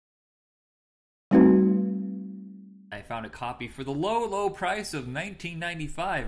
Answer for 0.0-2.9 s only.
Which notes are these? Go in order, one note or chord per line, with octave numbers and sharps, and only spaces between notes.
G3 A3 C4 D#4 F#4 B4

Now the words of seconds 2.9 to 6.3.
I found a copy for the low, low price of 19.95.